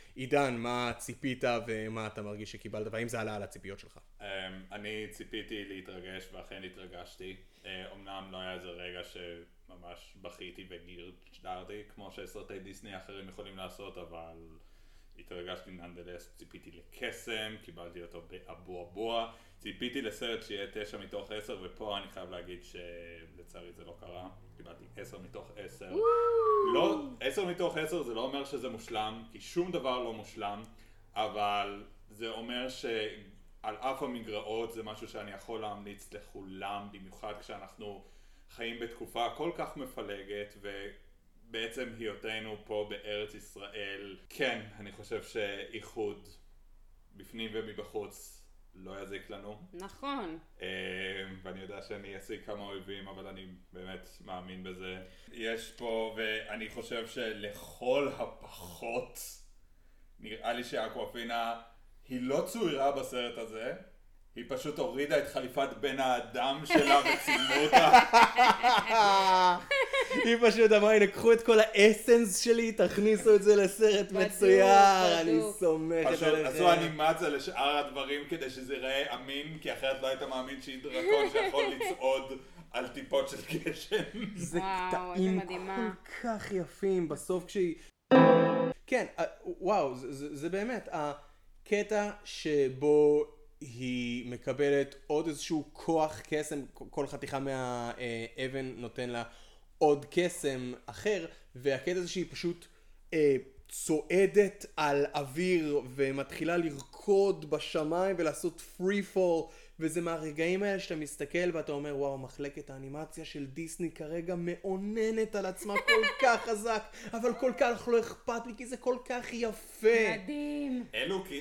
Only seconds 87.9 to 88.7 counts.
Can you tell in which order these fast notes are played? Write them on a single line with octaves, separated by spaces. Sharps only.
C4 E3 A3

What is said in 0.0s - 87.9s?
עידן, מה ציפית ומה אתה מרגיש שקיבלת, והאם זה עלה על הציפיות שלך? אמ, אני ציפיתי להתרגש ואכן התרגשתי. אה, אמנם לא היה איזה רגע שממש בכיתי וגירדרתי, כמו שסרטי דיסני האחרים יכולים לעשות, אבל התרגשתי ננדלס, ציפיתי לקסם, קיבלתי אותו באבו אבוע, ציפיתי לסרט שיהיה תשע מתוך עשר, ופה אני חייב להגיד שלצערי זה לא קרה, קיבלתי עשר מתוך עשר. לא, עשר מתוך עשר זה לא אומר שזה מושלם, כי שום דבר לא מושלם, אבל זה אומר שעל אף המגרעות זה משהו שאני יכול להמליץ לכולם, במיוחד כשאנחנו חיים בתקופה כל כך מפלגת, ובעצם היותנו פה בארץ ישראל, כן, אני חושב שאיחוד בפנים ומבחוץ לא יזיק לנו. נכון. אה, ואני יודע שאני אשיג כמה אויבים, אבל אני באמת מאמין בזה. יש פה, ואני חושב שלכל הפחות, נראה לי שאקוואפינה היא לא צוירה בסרט הזה, היא פשוט הורידה את חליפת בן האדם שלה וצילמו אותה. היא פשוט אמרה, הנה, קחו את כל האסנס שלי, תכניסו את זה לסרט מצויר, אני. סומכת פשוט עליכם. עשו אנימציה לשאר הדברים כדי שזה ייראה אמין, כי אחרת לא היית מאמין שהיא דרקון שיכול לצעוד על טיפות של גשם. זה קטעים. כל כך יפים בסוף כשהיא...